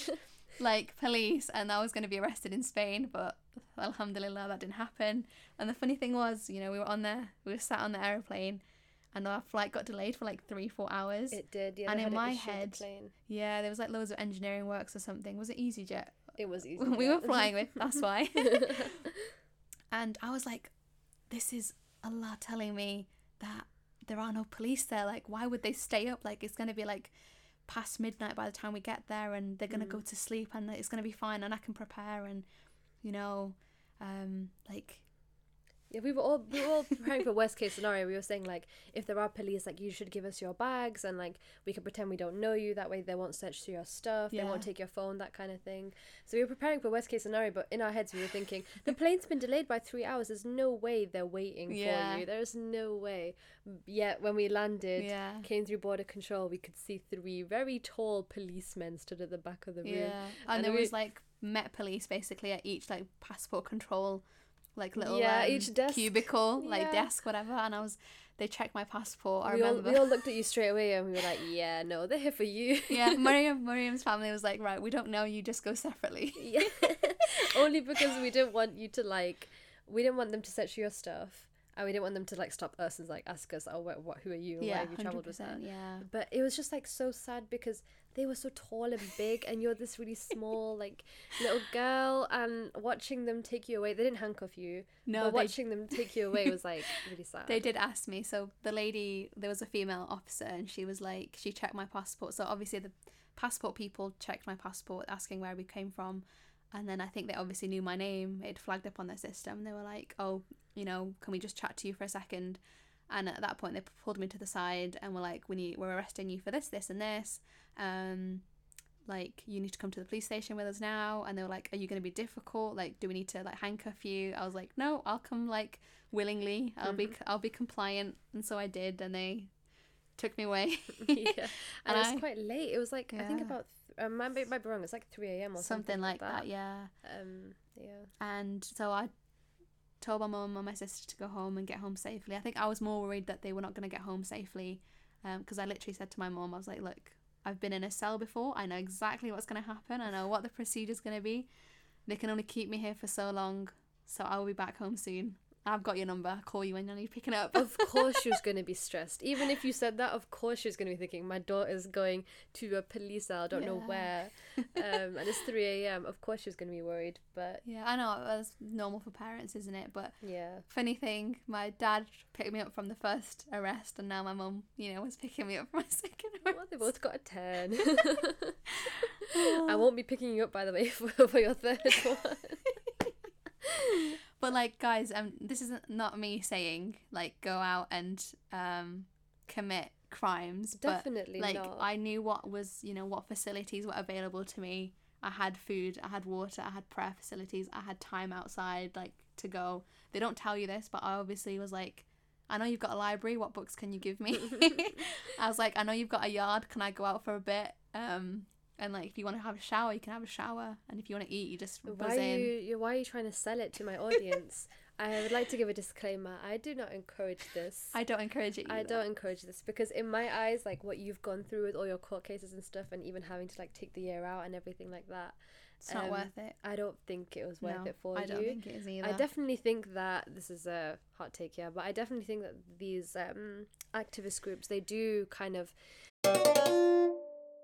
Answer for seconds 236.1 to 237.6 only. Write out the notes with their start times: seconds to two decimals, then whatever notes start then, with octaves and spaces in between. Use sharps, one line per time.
236.24 G3
236.35 F#4
236.45 D4
236.55 C#4
236.66 F4